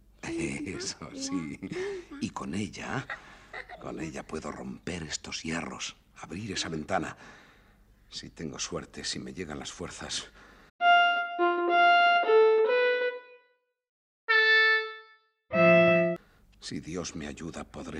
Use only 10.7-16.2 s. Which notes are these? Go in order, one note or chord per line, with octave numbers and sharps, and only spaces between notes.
F5
F4
F5
A4
B4
A4
F3 E5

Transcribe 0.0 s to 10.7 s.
Eso, sí. Y con ella, con ella puedo romper estos hierros, abrir esa ventana. Si tengo suerte, si me llegan las fuerzas,